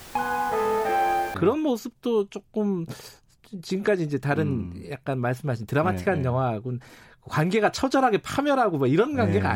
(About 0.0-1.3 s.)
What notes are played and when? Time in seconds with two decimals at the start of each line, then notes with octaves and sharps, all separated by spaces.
0.15 B3 G#5 C6 F#6
0.52 G#3 A4 E5 D#6
0.85 F4 C#5 D#5 G5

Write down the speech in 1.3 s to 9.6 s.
그런 모습도 조금 지금까지 이제 다른 음. 약간 말씀하신 드라마틱한 네, 네. 영화하고는 관계가 처절하게 파멸하고 뭐 이런 관계가 네.